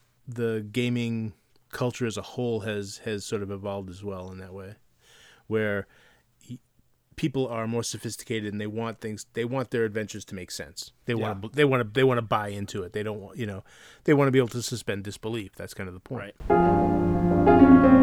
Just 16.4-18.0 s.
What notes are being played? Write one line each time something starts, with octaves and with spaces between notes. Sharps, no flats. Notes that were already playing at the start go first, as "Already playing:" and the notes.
F3 F4 G#4
G2
G2
F3
F3
G2
F2 F4 G#4
C#4
F3
C#4
C4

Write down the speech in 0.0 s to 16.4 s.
the gaming culture as a whole has has sort of evolved as well in that way, where people are more sophisticated and they want things they want their adventures to make sense they want Yeah. to they want to they want to buy into it they don't want you know they want to be able to suspend disbelief that's kind of the point Right.